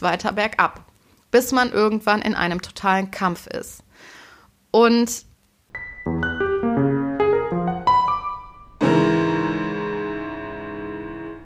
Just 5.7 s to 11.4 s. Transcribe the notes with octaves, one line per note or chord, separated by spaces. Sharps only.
B6
E2
F#6
G4
A#3
C#3
G#4
A#4
F3
F#5
B5
D6
G#2 C#3 E3 A#4